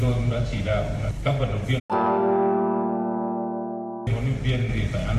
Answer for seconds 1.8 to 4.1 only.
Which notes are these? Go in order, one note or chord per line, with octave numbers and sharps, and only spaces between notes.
A#2 G3 A3 A5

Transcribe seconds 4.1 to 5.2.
huấn luyện viên thì phải ăn